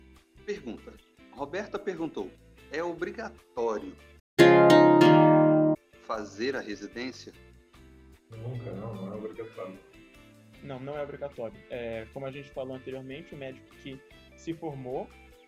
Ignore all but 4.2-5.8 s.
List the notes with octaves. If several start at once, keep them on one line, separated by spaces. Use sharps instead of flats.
C#3 F3 G#3 F4
D#4
D#3 G3 A#3 F4